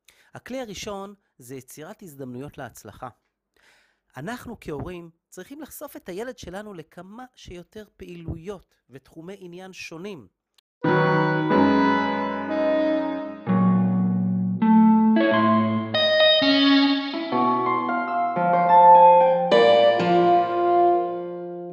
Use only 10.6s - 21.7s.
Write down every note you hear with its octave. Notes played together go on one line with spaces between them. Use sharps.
D#3 F#3 B4
F#2 G#3 B4
D#4
A#2 F#3
A3
E4 C#5
A2 C6
D#5
D#5
C#4
E4
B2
C6
F5
E6
F3
C5
A5
G#5
G5
A#2 D5 B5
F3 F4